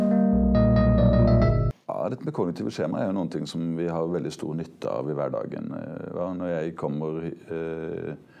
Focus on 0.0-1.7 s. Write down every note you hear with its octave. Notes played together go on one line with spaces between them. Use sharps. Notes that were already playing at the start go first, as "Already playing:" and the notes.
Already playing: G3 A#3 D#5
A#3
B1
A#2 D#5
B1 D#5
B1 D5
D#5
A#2
E5
G1 E5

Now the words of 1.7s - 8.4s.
Ja, dette med kognitive skjema er jo noen ting som vi har veldig stor nytte av i hverdagen. Ja, når jeg kommer eh,